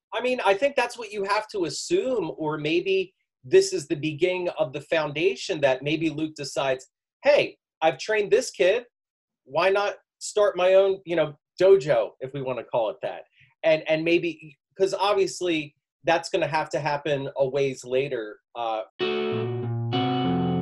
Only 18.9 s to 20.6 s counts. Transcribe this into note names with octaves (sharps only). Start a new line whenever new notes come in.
A3 F#4
A#2
A#2
C3 F#4
F2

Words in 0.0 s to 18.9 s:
I mean, I think that's what you have to assume, or maybe this is the beginning of the foundation that maybe Luke decides, hey, I've trained this kid. Why not start my own, you know, dojo, if we want to call it that? And and maybe because obviously that's going to have to happen a ways later uh,